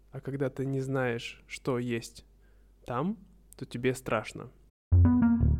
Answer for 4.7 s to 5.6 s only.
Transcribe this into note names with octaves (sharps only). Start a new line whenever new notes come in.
F2
B3
A#3
D1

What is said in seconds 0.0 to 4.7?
А когда ты не знаешь, что есть там, то тебе страшно,